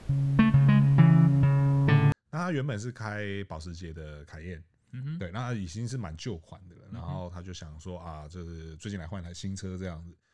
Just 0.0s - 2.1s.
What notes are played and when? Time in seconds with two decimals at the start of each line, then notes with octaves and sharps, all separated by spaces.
0.09 C#3
0.39 A3
0.54 C#3
0.68 G#3
0.98 C#3 E3
1.43 C#3
1.87 A2 D3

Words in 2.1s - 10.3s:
那他原本是开保时捷的凯宴，嗯哼，对，那他已经是蛮旧款的了，然后他就想说啊，就是最近来换一台新车这样子，